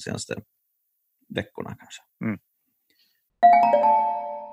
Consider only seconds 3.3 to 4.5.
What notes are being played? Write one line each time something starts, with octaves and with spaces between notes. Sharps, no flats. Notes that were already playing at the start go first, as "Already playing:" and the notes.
F5
G#5
A#5
D5
A5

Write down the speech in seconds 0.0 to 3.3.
senaste veckorna kanske. Mm.